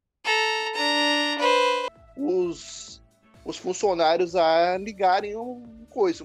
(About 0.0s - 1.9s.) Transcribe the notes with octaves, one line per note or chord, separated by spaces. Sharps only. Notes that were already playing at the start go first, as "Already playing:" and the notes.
A4 A#5
D4 A#5
B4 C5